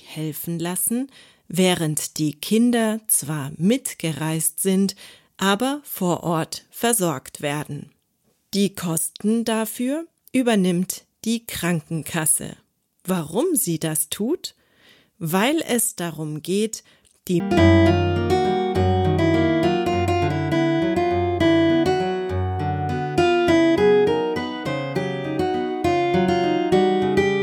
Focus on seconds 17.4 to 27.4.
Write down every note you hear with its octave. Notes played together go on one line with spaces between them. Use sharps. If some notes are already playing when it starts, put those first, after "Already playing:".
Already playing: G3 A#3
F4
F#2 E4
D#3 F4
A#3
F#4
G3
F#2 F#4
D#3
E4
A#3
F#3 F4
F4
F#2
F4
D3
E4
B3 E4
F#3
F4
F#2
D3 E4
B3
F#4
F#3
F#2
D3
B3
B3 F4
C#3 E4
F#3 G#4
D#4 A#4
B3 B4
C#3 C5
F#3 G4
D#4
F#4
B3
C#3 F4
F#3
F4
D#4
G3 F#4
C#3
G4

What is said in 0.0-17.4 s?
helfen lassen, während die Kinder zwar mitgereist sind, aber vor Ort versorgt werden. Die Kosten dafür übernimmt die Krankenkasse. Warum sie das tut? Weil es darum geht, die